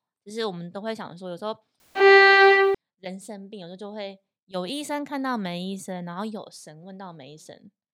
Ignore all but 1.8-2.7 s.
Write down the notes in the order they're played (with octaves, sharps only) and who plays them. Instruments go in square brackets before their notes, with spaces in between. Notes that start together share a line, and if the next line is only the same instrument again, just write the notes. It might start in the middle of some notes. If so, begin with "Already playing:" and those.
[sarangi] G4